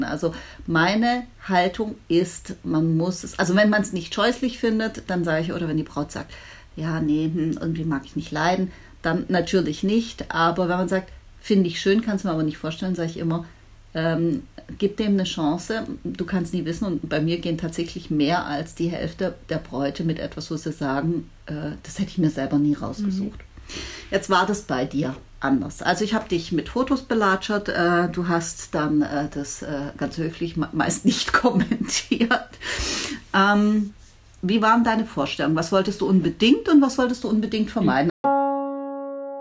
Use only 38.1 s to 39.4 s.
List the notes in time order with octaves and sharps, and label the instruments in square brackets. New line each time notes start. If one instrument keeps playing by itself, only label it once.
[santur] C#4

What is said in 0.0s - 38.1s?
Also meine Haltung ist, man muss es, also wenn man es nicht scheußlich findet, dann sage ich, oder wenn die Braut sagt, ja, nee, hm, irgendwie mag ich nicht leiden, dann natürlich nicht. Aber wenn man sagt, finde ich schön, kann es mir aber nicht vorstellen, sage ich immer, ähm, gib dem eine Chance. Du kannst nie wissen. Und bei mir gehen tatsächlich mehr als die Hälfte der Bräute mit etwas, wo sie sagen, äh, das hätte ich mir selber nie rausgesucht. Mhm. Jetzt war das bei dir anders. Also ich habe dich mit Fotos belatschert. Äh, du hast dann äh, das äh, ganz höflich meist nicht kommentiert. Ähm, wie waren deine Vorstellungen? Was wolltest du unbedingt und was wolltest du unbedingt vermeiden?